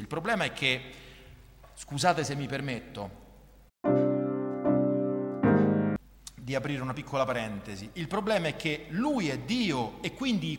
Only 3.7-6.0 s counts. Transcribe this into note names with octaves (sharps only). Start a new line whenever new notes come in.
C3 G3 D4 F4
C3 G3 D4 F4
G#2 D#3 G3 A#3 D#4